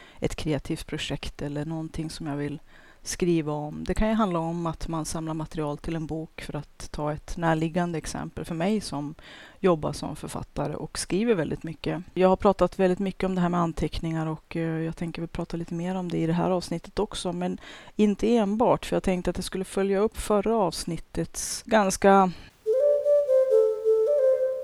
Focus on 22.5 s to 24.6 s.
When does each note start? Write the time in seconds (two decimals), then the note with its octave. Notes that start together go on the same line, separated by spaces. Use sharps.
22.66 A4
22.73 C5
22.80 D5
23.03 D5
23.27 C5
23.50 A4
23.84 A4
24.07 D5
24.18 C5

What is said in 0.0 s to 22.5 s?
ett kreativt projekt eller någonting som jag vill skriva om. Det kan ju handla om att man samlar material till en bok för att ta ett närliggande exempel för mig som jobbar som författare och skriver väldigt mycket. Jag har pratat väldigt mycket om det här med anteckningar och eh, jag tänker väl prata lite mer om det i det här avsnittet också, men inte enbart för jag tänkte att jag skulle följa upp förra avsnittets ganska,